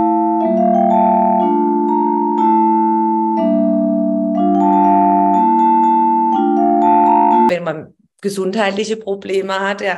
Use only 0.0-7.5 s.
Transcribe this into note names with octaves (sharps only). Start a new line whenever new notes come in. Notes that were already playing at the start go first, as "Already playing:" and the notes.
Already playing: A3 E4 F5 A5
G3 A#3 F4 E5
F5
G5
A5
A3 D4 F4
A#5
A3 E4 A5
G3 A#3 D4 E5
G3 D4 F4 F5
G5
A5
A5
F5
A#3 E4 A5
A5
A5
A3 D4 F4 G5
F5
A5
A#5
A#3 F4 A5